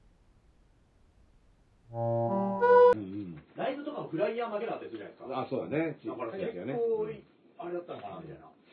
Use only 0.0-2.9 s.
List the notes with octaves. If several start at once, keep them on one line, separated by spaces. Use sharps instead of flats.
A#2
G3
B4